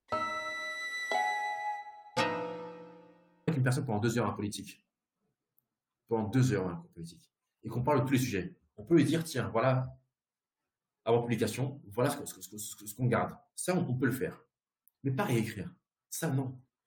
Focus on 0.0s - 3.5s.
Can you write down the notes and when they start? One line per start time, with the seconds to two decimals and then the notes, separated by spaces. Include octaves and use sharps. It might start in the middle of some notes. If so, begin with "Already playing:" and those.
0.12 D#4 E6 B6
1.11 E5 F#5 G#5
2.17 F3 D4 D#4 B4 E5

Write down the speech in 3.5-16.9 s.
avec une personne pendant deux heures en politique, pendant deux heures un politique et qu'on parle de tous les sujets, on peut lui dire tiens, voilà, avant publication, voilà ce, qu'on garde. Ça, on, peut le faire. Mais pas réécrire. Ça, non.